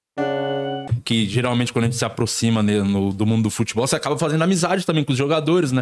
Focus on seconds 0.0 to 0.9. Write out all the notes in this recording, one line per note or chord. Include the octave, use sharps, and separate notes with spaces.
C#3 D4 F#5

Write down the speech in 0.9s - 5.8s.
que geralmente quando a gente se aproxima né, no- do mundo do futebol, você acaba fazendo amizade também com os jogadores, né?